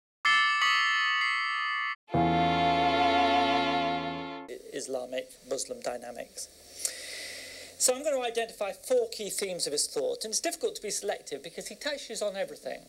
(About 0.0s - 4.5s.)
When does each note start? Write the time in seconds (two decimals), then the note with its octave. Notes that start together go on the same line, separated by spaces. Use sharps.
0.25 D6 E6 A6 C7 C#7 G7
0.62 C#6 D#6 B6 C#7 F#7
1.21 C7
2.14 E2 C#4 F4 A4 F5